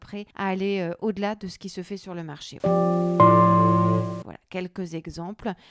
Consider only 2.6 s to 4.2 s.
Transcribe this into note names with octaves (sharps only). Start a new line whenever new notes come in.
F3 G4 D5
A2 F3 D5 C6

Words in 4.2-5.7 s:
Voilà, quelques exemples